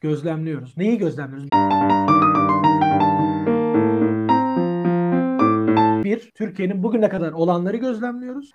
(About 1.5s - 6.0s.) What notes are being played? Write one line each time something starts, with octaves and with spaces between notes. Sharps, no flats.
G2 A#5
A5
G2
A#5
D#3 D6
D#6
G2 D6
C6
D#3 A#5
G5
G2
A5
D#3
A#3
A2
A2
C4 A#5
F3
F3
C4
A2 D6
A2
A5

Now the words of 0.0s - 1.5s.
Gözlemliyoruz. Neyi gözlemliyoruz?